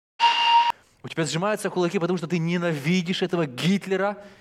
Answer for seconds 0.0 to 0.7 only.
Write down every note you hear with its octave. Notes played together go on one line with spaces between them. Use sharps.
A#5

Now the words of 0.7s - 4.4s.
у тебя сжимаются кулаки, потому что ты ненавидишь этого Гитлера